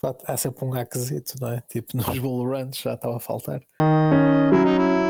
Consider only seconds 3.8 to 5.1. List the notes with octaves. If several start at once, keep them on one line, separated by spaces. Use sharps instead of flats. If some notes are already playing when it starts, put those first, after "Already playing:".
Already playing: D#3 D#5
C#4
F#3 E4
D#4
E4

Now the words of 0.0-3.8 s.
Há sempre um hackzito, não é? Tipo nos bull runs já estava a faltar.